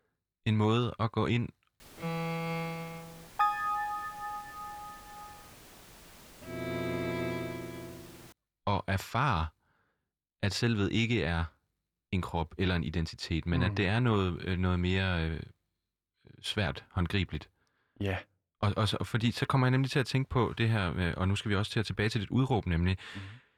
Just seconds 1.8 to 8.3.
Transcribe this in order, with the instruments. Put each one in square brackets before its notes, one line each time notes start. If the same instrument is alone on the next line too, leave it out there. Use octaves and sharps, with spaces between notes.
[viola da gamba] E3
[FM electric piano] G#5 D#6 A6
[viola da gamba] F2 B2 E4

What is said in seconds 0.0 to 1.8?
en måde at gå ind